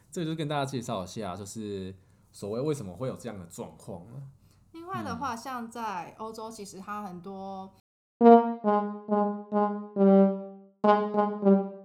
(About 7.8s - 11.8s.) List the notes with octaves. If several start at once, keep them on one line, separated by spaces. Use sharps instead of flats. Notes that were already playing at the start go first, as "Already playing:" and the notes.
A#3
G#3
G#3
G#3
G3
G#3
G#3
G3